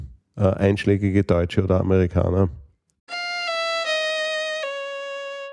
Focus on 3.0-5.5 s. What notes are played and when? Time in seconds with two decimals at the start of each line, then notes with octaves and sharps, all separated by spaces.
3.09 F5
3.47 E5
3.86 D#5
4.62 C#5